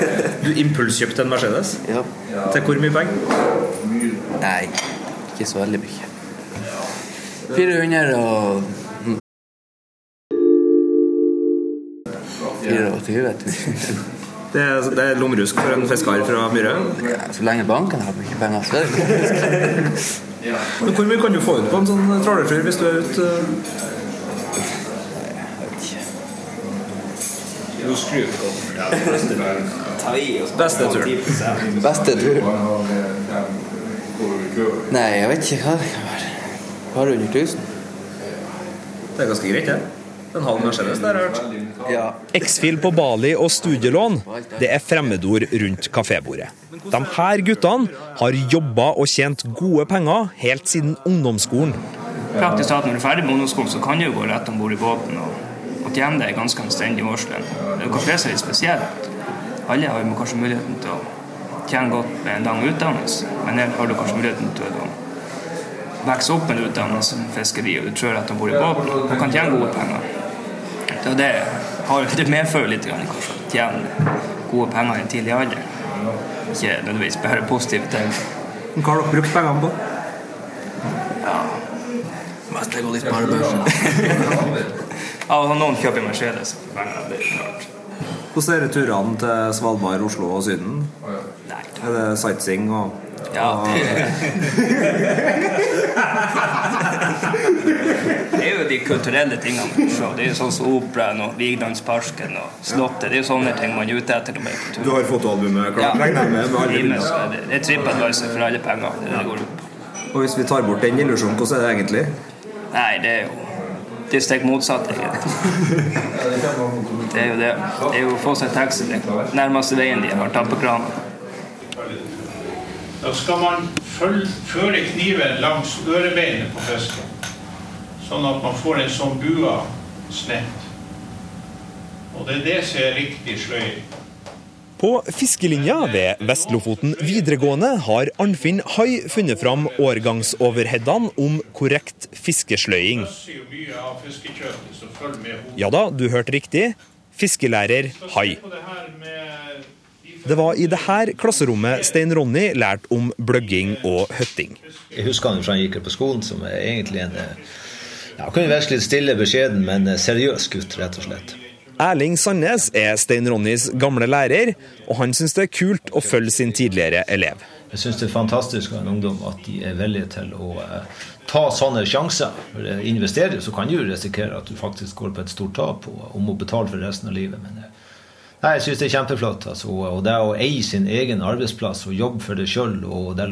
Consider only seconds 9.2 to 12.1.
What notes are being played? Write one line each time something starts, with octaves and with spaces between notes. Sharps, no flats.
D4 F4 G#4 A4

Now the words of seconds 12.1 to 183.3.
24 000. Det er, det er lommerusk for en fisker fra Myre. Ja, så lenge banken har mye penger, så er det. Men hvor mye kan du få ut på en sånn trålertur hvis du er ute? Beste turen. Beste tur? Nei, jeg vet ikke hva det kan være. Par hundre tusen? Det er ganske greit, det. En halv Mercedes, det har jeg hørt. Ja. X-Fil på Bali og studielån, det er fremmedord rundt kafébordet. De her guttene har jobba og tjent gode penger helt siden ungdomsskolen. Praktisk talt når du er ferdig med ungdomsskolen, så kan du jo gå rett om bord i båten og, og tjene deg ganske anstendig årslønn. Det er jo kafé som er litt spesielt. Alle har jo kanskje muligheten til å tjene godt med en lang utdannelse, men her har du kanskje muligheten til å vokse opp med en utdannelse som fiskeri, og du tror at de bor i båten og kan tjene gode penger. Det, det, har, det medfører litt grann, kanskje å tjene gode penger i en tidlig alder. Ikke nødvendigvis bare positive ting. Hva har dere brukt pengene på? Mest jeg går litt på arbeid. Ja, noen kjøper Mercedes for det er klart. Hvordan er det turene til Svalbard, Oslo og Syden? Nei. Er det sightseeing og Ja. Det er jo de kulturelle tingene. Det er jo sånn som operaen og Vigdansparken og Slottet. Det er jo sånne ting man er ute etter når man er på tur. Du har fotoalbumet klart, regner med? med alle Rimes, bildene. det, det er TripAdvisor for alle penger. Det er det det går ut på. Og hvis vi tar bort den illusjonen, hvordan er det egentlig? Nei, det er jo det er stikk motsatt, egentlig. Det er jo det. Det er jo å få seg taxi. Det nærmeste veien de har tatt på krana. Da skal man føl- føre kniven langs ørebeinet på fisken, sånn at man får en sånn bua snett. Og det er det som er riktig sløying. På fiskelinja ved Vest-Lofoten videregående har Arnfinn Hai funnet fram årgangsoverheadene om korrekt fiskesløying. Ja da, du hørte riktig. Fiskelærer Hai. Det var i dette klasserommet Stein Ronny lærte om bløgging og høtting. Jeg husker han fra han gikk på skolen, som er egentlig en eh, ja, kan være litt stille, beskjeden, men eh, seriøs gutt, rett og slett. Erling Sandnes er Stein Ronnys gamle lærer, og han syns det er kult å følge sin tidligere elev. Jeg syns det er fantastisk av en ungdom at de er villige til å eh, ta sånne sjanser. For å Investerer så kan du risikere at du faktisk går på et stort tap og, må betale for resten av livet. Men eh, nei, jeg syns det er kjempeflott. Altså, og det å eie sin egen arbeidsplass og jobbe for deg sjøl og det